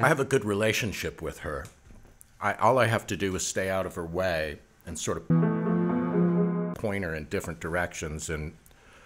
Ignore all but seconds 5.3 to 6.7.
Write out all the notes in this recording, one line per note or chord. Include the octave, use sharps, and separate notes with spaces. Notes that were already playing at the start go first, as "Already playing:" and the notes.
Already playing: B2 E3
A3
F3 A3
B2
G#3
G#3